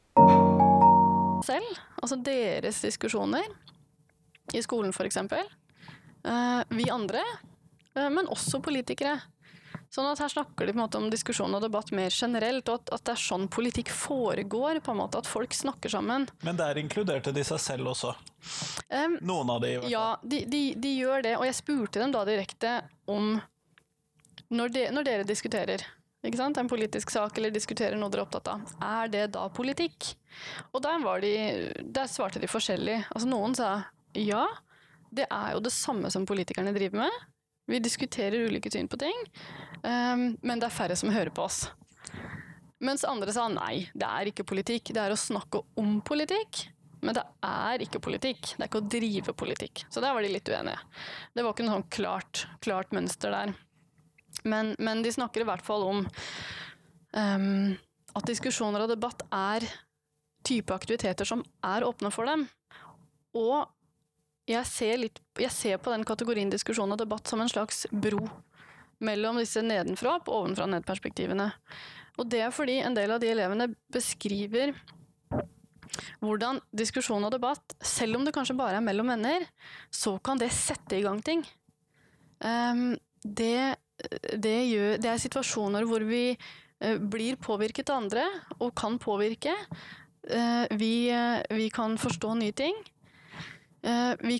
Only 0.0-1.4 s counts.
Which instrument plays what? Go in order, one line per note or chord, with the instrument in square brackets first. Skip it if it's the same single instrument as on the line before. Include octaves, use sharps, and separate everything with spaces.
[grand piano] F#2 D#3 A#3 C#4 [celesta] A#5
[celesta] G#5
A#5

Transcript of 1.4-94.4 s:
selv, altså deres diskusjoner, i skolen f.eks., eh, vi andre, eh, men også politikere. Sånn at Her snakker de på en måte om diskusjon og debatt mer generelt, og at, at, det er sånn politikk foregår. på en måte At folk snakker sammen. Men der inkluderte de seg selv også? Um, Noen av de, i hvert fall. Ja, de, de, de, gjør det. Og jeg spurte dem da direkte om Når, de, når dere diskuterer? En politisk sak eller diskuterer noe dere er opptatt av, er det da politikk? Og der, de, der svarte de forskjellig. Altså Noen sa ja, det er jo det samme som politikerne driver med. Vi diskuterer ulike syn på ting, um, men det er færre som hører på oss. Mens andre sa nei, det er ikke politikk. Det er å snakke om politikk. Men det er ikke politikk. Det er ikke å drive politikk. Så der var de litt uenige. Det var ikke noe sånn klart, klart mønster der. Men, men, de snakker i hvert fall om um, at diskusjoner og debatt er type aktiviteter som er åpne for dem. Og jeg ser, litt, jeg ser på den kategorien diskusjon og debatt som en slags bro mellom disse nedenfra og ovenfra ned-perspektivene. Og det er fordi en del av de elevene beskriver hvordan diskusjon og debatt, selv om det kanskje bare er mellom venner, så kan det sette i gang ting. Um, det det, gjør, det er situasjoner hvor vi eh, blir påvirket av andre og kan påvirke. Eh, vi, eh, vi kan forstå nye ting. Vi